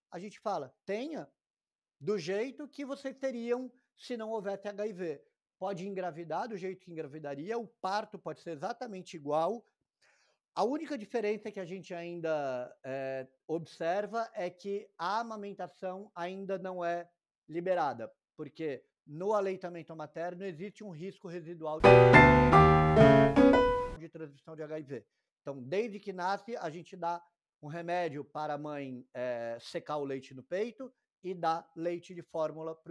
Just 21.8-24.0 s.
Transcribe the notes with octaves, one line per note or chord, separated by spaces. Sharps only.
B2 B3 G4 D5 D#7
D2 B3 A5 A6 C7
D#2 G4 D6
C#3 A3
B3 C#4
B4